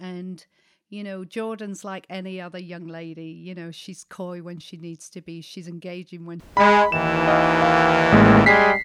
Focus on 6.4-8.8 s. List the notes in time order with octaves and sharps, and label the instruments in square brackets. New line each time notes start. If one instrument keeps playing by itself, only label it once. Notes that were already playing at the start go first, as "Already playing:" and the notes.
[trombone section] G#3 [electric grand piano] B5
[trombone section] D#2 D#3 E3 [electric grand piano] E7
[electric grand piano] D#5 F5
F5
A1 G#3 A#3
[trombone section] G3 G#3 G#4 [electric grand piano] B6 C7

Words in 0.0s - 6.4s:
and you know, Jordan's like any other young lady. You know, she's coy when she needs to be. She's engaging when